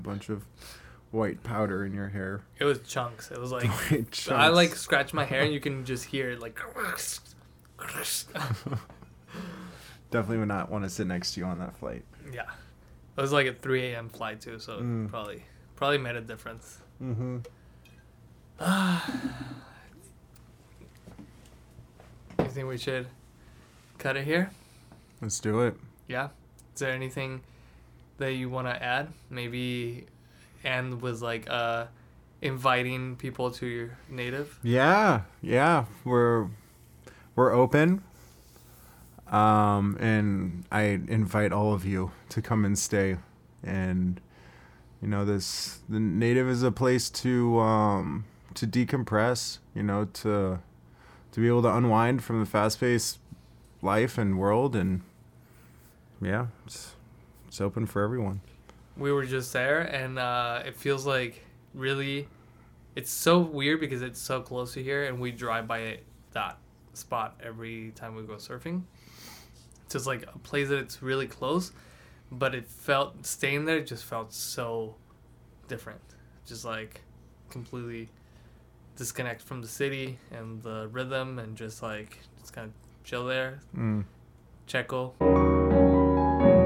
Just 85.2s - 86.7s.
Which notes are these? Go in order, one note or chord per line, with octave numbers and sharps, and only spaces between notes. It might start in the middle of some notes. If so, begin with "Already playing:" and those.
Already playing: D#2 C#3 F#3 A#3 D#4 B5
C#6
D#2 D#3 F#3 A#3 C#4
B5
G#5
E2 B2 F#3 C#5